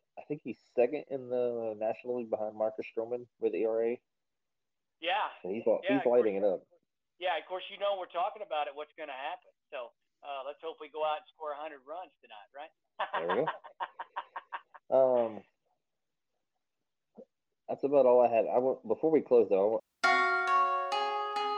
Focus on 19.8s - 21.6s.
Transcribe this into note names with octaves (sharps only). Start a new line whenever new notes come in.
F#4 F5
C#5
G#4
G#4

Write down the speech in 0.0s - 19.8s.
I think he's second in the National League behind Marcus Stroman with ERA. Yeah. So he's yeah, he's lighting course, it up. Yeah, of course, you know we're talking about it. What's going to happen? So uh, let's hope we go out and score 100 runs tonight, right? there we go. um, that's about all I had. I want before we close though.